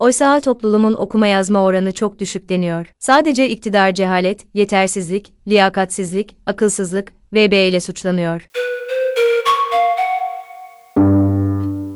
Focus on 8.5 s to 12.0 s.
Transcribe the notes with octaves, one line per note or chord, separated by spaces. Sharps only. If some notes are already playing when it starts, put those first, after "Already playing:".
B4
C5
A#4
C#6
F5
F#5
G2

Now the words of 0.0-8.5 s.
Oysa topluluğun okuma yazma oranı çok düşük deniyor. Sadece iktidar cehalet, yetersizlik, liyakatsizlik, akılsızlık, VB ile suçlanıyor.